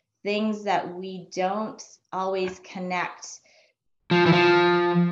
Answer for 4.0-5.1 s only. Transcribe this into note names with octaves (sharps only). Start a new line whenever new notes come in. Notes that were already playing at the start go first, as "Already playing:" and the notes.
F3
E3
F3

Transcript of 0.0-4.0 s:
things that we don't always connect